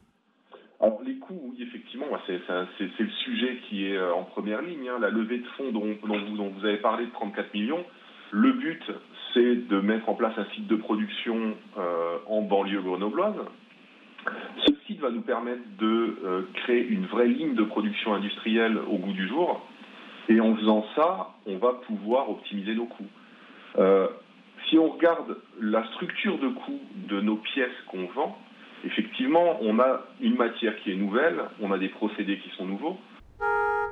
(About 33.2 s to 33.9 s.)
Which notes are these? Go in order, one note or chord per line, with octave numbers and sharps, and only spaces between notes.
G#4 A#4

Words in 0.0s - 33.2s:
Les coûts, oui, effectivement, c'est le sujet qui est euh, en première ligne. Hein. La levée de fonds dont, vous, avez parlé de 34 millions, le but, c'est de mettre en place un site de production euh, en banlieue grenobloise. Ce site va nous permettre de euh, créer une vraie ligne de production industrielle au goût du jour. Et en faisant ça, on va pouvoir optimiser nos coûts. si on regarde la structure de coûts de nos pièces qu'on vend, effectivement, on a une matière qui est nouvelle, on a des procédés qui sont nouveaux.